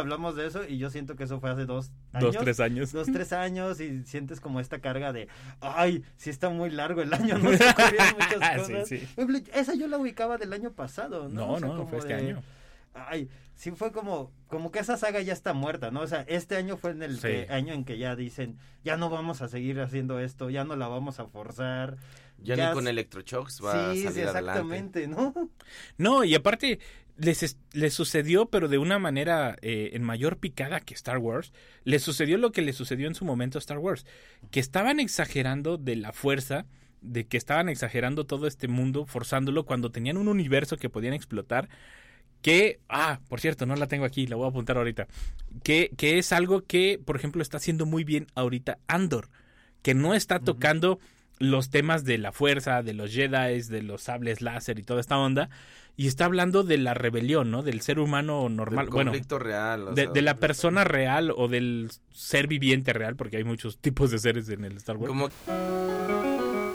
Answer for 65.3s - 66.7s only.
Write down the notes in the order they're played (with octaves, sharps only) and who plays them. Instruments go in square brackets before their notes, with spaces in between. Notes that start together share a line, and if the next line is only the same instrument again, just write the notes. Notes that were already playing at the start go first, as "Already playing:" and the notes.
[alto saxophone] F#3 [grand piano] E4
[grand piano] F#4
G#4
[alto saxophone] F#3
[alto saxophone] G#3 [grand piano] F#4
[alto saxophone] C#4
[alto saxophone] B3 [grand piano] F#4
[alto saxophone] G#3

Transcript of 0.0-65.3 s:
hablamos de eso y yo siento que eso fue hace dos años. Dos, tres años. Dos, tres años y sientes como esta carga de, ay, sí está muy largo el año, no se ocurrieron muchas cosas. Esa yo la ubicaba del año pasado, ¿no? No, o sea, no, fue este año. Ay, sí fue como, como que esa saga ya está muerta, ¿no? O sea, este año fue en el sí. que, año en que ya dicen, ya no vamos a seguir haciendo esto, ya no la vamos a forzar. Ya, ya ni con electroshocks va sí, a salir sí, exactamente, adelante. ¿no? No, y aparte les, les sucedió, pero de una manera eh, en mayor picada que Star Wars. Les sucedió lo que le sucedió en su momento a Star Wars, que estaban exagerando de la fuerza de que estaban exagerando todo este mundo, forzándolo cuando tenían un universo que podían explotar que, ah, por cierto, no la tengo aquí, la voy a apuntar ahorita, que, que es algo que, por ejemplo, está haciendo muy bien ahorita Andor, que no está tocando uh -huh. los temas de la fuerza, de los Jedi, de los sables láser y toda esta onda, y está hablando de la rebelión, ¿no? Del ser humano normal, del bueno, conflicto real, o de, sea, de, la persona real o del ser viviente real, porque hay muchos tipos de seres en el Star Wars. Como